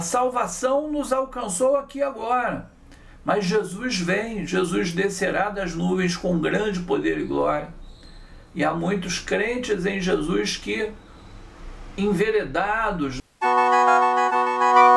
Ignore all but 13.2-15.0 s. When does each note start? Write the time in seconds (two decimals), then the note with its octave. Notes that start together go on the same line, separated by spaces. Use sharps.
13.42 B3 F#4 A5 C#6
13.57 A5 C#6
13.72 G#5 B5
13.87 F5 G#5
14.01 A5 C#6
14.16 G#5 B5
14.31 B3 F#4 F#5 A5
14.46 A5 C#6
14.60 G#5 B5
14.76 B5 D6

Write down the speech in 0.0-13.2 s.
salvação nos alcançou aqui agora. Mas Jesus vem, Jesus descerá das nuvens com grande poder e glória. E há muitos crentes em Jesus que, enveredados,